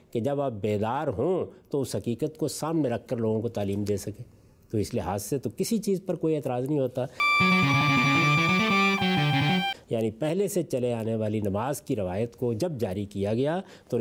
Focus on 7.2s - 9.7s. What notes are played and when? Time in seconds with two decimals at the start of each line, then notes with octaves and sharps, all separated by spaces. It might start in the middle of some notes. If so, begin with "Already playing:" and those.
Already playing: D6
7.41 F#3
7.51 F#3
7.63 C#3
7.73 C#3 D6
7.81 D3
7.89 C#3
7.97 B2
8.05 C#3
8.15 E3
8.22 D3
8.38 E3
8.49 F#3
8.59 A3
8.69 G3 D6
9.01 F#3 G5
9.17 D3
9.33 C#3
9.41 D3
9.49 F#3